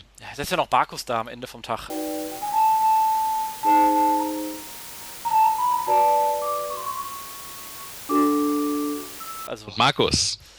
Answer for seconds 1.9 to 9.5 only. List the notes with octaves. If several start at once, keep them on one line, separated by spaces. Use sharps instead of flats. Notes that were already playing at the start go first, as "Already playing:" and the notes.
Already playing: D#4 F#4 B4 D5 G5
G5
G#5
A5
A5
D#4 G#4 C5 A5
A5
A#5
A#5
A5
A#5
B5
A#5
F#4 B4 D5 A5
D6
C#6
C6
C#6
C#6
D4 F#4 A4 D6
E6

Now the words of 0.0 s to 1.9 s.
Ja, es ist ja noch Markus da am Ende vom Tag.